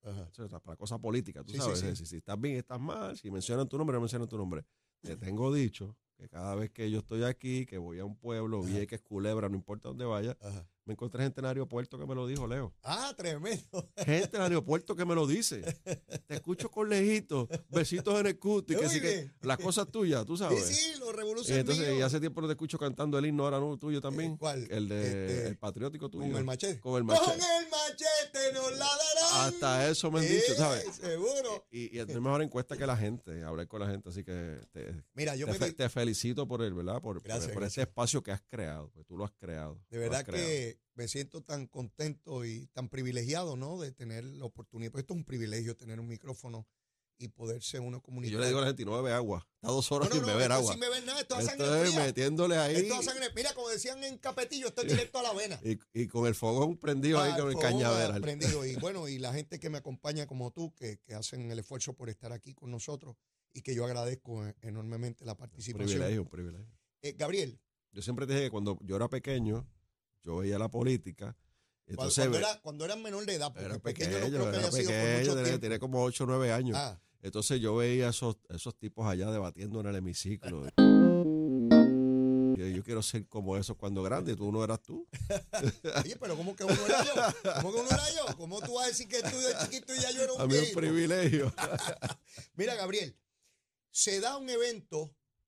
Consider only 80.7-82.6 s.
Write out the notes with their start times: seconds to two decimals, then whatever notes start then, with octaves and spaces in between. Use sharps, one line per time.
80.78 D#3 G#3 C4
81.01 F3
81.24 D#3
81.48 C3
81.59 A#2
81.70 C3 A#3 D#4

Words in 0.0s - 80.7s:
Ajá. Eso es para cosas políticas, tú Sí, sí, sabes. sí. Si, si estás bien, estás mal. Si mencionan tu nombre, no mencionan tu nombre. Te tengo dicho que cada vez que yo estoy aquí, que voy a un pueblo, Ajá. Vieques, Culebra, no importa dónde vaya, Ajá. Me encontré gente en el aeropuerto que me lo dijo, Leo. Ah, tremendo. Gente en el aeropuerto que me lo dice. Te escucho con lejito, besitos en el cuto y que sí que las cosas tuyas, tú Sí, sabes. sí, los Y revolucionarios. entonces, y hace tiempo no te escucho cantando el himno ahora no tuyo también. Eh, ¿cuál? El de Este, el patriótico tuyo. Con el machete. Con el machete. Con el machete nos la darán. Hasta eso me han dicho, Sí, ¿sabes? Seguro. Y, y es mejor encuesta que la gente, hablar con la gente, así que te, Mira, yo te, me fe- te felicito por el, ¿verdad? Por, por- Gracias, por, ese gracias. espacio que has creado, pues tú lo has creado. de lo verdad creado. Que me siento tan contento y tan privilegiado, ¿no? De tener la oportunidad. Porque esto es un privilegio tener un micrófono y poderse uno Y comunicar. yo le digo a la gente, no bebe agua. Está dos horas no, no, sin no, beber agua. sin beber nada, esto es sangre Estoy fría. metiéndole ahí Esto es sangre. Mira, como decían en Capetillo, esto es directo a la vena. y, y con el fogón prendido ahí Ah, con el cañaveral. prendido. Y bueno, y la gente que me acompaña como tú, que, que hacen el esfuerzo por estar aquí con nosotros y que yo agradezco eh, enormemente la Un participación. privilegio, un privilegio. Eh, Gabriel, Yo siempre te dije que cuando yo era pequeño, yo veía la política. Entonces, cuando era, cuando eras menor de edad, porque era pequeño, pequeño, no creo que era haya sido por pequeño, mucho tenía, como 8 o 9 años. Ah, Entonces yo veía esos, esos tipos allá debatiendo en el hemiciclo.